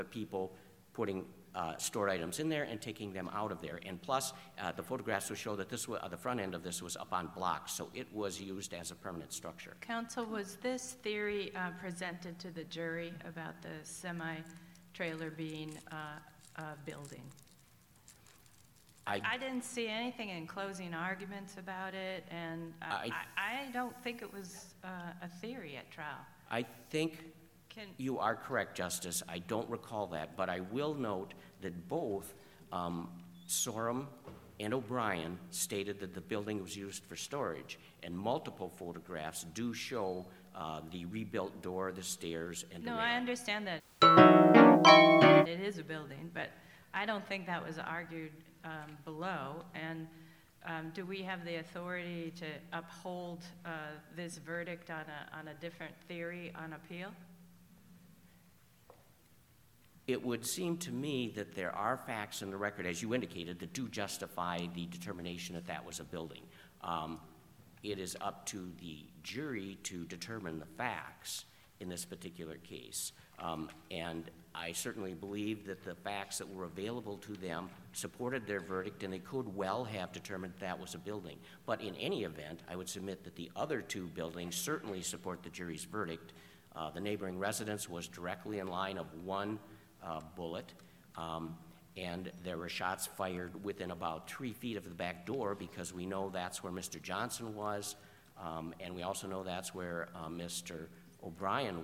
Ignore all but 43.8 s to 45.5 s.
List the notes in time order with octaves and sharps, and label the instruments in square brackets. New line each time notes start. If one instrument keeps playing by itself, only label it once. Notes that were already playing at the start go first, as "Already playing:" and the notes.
[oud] E3 C#5 [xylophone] E6
[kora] F#3 D#4 E5
[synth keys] A#3 C#4 D4
[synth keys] E4 C#6 [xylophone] D#5 G5 C6
[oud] D#3 F#3 D4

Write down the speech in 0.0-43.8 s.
people putting uh, stored items in there and taking them out of there. And plus, uh, the photographs will show that this was, uh, the front end of this was up on blocks, so it was used as a permanent structure. Counsel, was this theory uh, presented to the jury about the semi-trailer being uh, a building? I, I didn't see anything in closing arguments about it, and I, I- I don't think it was uh, a theory at trial. I think Can, you are correct, Justice. I don't recall that, but I will note that both um, Sorum and O'Brien stated that the building was used for storage, and multiple photographs do show uh, the rebuilt door, the stairs, and the no, I understand that